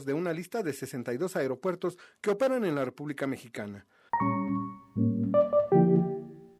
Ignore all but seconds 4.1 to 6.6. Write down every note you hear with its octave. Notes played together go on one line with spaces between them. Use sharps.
A#5
A#2 G3 C#4 C#6
A2 G3 A#3 C#4
D5
D5
D3 F3 A#3 E4 G4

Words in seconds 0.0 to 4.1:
de una lista de 62 aeropuertos que operan en la República Mexicana.